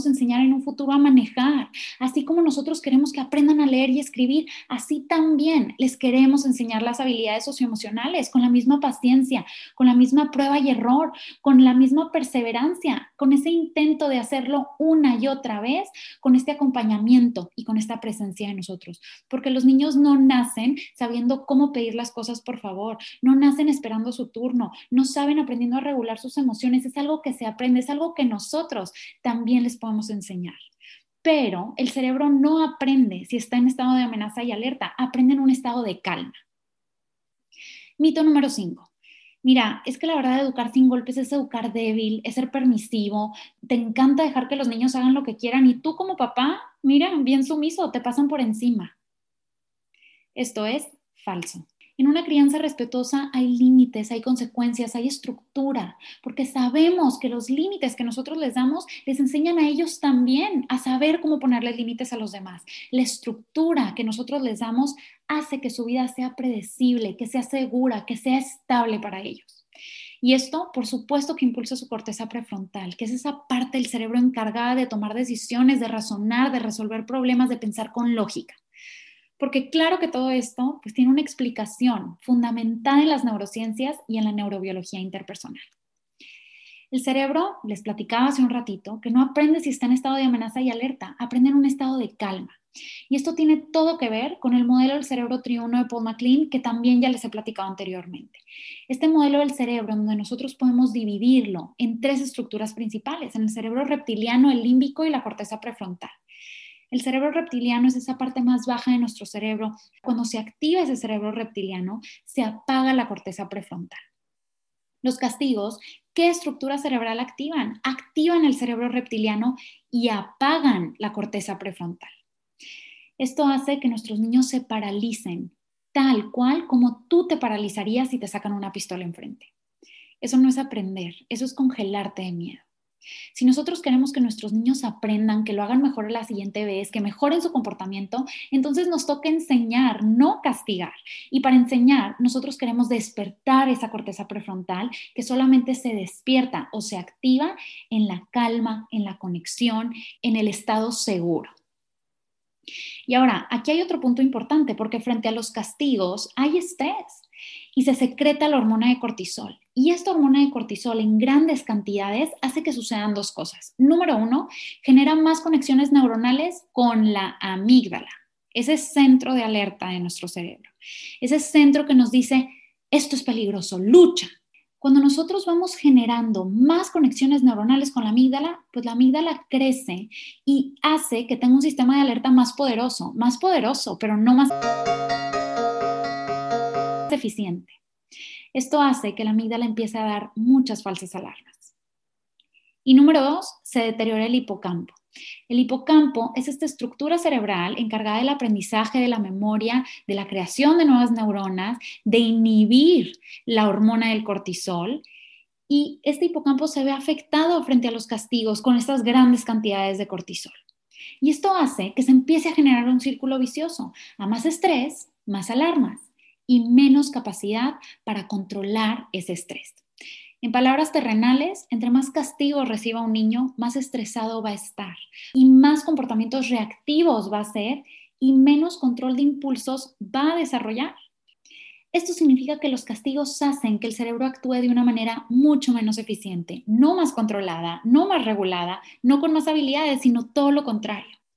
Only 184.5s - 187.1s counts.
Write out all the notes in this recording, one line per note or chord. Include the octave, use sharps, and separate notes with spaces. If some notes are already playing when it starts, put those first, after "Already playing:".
Already playing: C#3
A#3 A#4 D#5
C#3 C#5 F5
C#4 F5 A#5
C#3 D#5 G#5
A#3
C#3
C#4
C#3
A#3
C#3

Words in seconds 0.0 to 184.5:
a enseñar en un futuro a manejar, así como nosotros queremos que aprendan a leer y escribir, así también les queremos enseñar las habilidades socioemocionales con la misma paciencia, con la misma prueba y error, con la misma perseverancia, con ese intento de hacerlo una y otra vez, con este acompañamiento y con esta presencia de nosotros. Porque los niños no nacen sabiendo cómo pedir las cosas por favor, no nacen esperando su turno, no saben aprendiendo a regular sus emociones, es algo que se aprende, es algo que nosotros también les podemos enseñar. Pero el cerebro no aprende si está en estado de amenaza y alerta, aprende en un estado de calma. Mito número 5. Mira, es que la verdad educar sin golpes es educar débil, es ser permisivo, te encanta dejar que los niños hagan lo que quieran y tú como papá, mira, bien sumiso, te pasan por encima. Esto es falso. En una crianza respetuosa hay límites, hay consecuencias, hay estructura, porque sabemos que los límites que nosotros les damos les enseñan a ellos también a saber cómo ponerle límites a los demás. La estructura que nosotros les damos hace que su vida sea predecible, que sea segura, que sea estable para ellos. Y esto, por supuesto, que impulsa su corteza prefrontal, que es esa parte del cerebro encargada de tomar decisiones, de razonar, de resolver problemas, de pensar con lógica. Porque claro que todo esto pues, tiene una explicación fundamental en las neurociencias y en la neurobiología interpersonal. El cerebro, les platicaba hace un ratito, que no aprende si está en estado de amenaza y alerta, aprende en un estado de calma. Y esto tiene todo que ver con el modelo del cerebro triuno de Paul MacLean, que también ya les he platicado anteriormente. Este modelo del cerebro, donde nosotros podemos dividirlo en tres estructuras principales, en el cerebro reptiliano, el límbico y la corteza prefrontal. El cerebro reptiliano es esa parte más baja de nuestro cerebro. Cuando se activa ese cerebro reptiliano, se apaga la corteza prefrontal. Los castigos, ¿qué estructura cerebral activan? Activan el cerebro reptiliano y apagan la corteza prefrontal. Esto hace que nuestros niños se paralicen, tal cual como tú te paralizarías si te sacan una pistola enfrente. Eso no es aprender, eso es congelarte de miedo. Si nosotros queremos que nuestros niños aprendan, que lo hagan mejor la siguiente vez, que mejoren su comportamiento, entonces nos toca enseñar, no castigar. Y para enseñar, nosotros queremos despertar esa corteza prefrontal que solamente se despierta o se activa en la calma, en la conexión, en el estado seguro. Y ahora, aquí hay otro punto importante, porque frente a los castigos hay estrés y se secreta la hormona de cortisol. Y esta hormona de cortisol en grandes cantidades hace que sucedan dos cosas. Número uno, genera más conexiones neuronales con la amígdala, ese centro de alerta de nuestro cerebro. Ese centro que nos dice, esto es peligroso, lucha. Cuando nosotros vamos generando más conexiones neuronales con la amígdala, pues la amígdala crece y hace que tenga un sistema de alerta más poderoso, más poderoso, pero no más